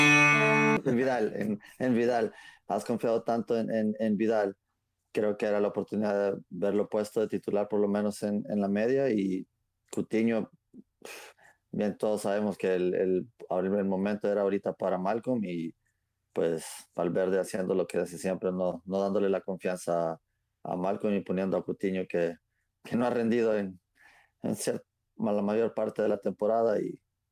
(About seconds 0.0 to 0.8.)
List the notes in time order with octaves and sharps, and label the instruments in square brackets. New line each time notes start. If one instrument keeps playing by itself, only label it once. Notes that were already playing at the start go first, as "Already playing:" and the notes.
Already playing: [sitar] D3 [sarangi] D4
[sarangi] A3